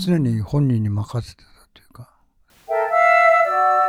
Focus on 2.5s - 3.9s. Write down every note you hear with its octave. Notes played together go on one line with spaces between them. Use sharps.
A4 A#4 E5 G5
E5 F5 E6
F#4 D5 E6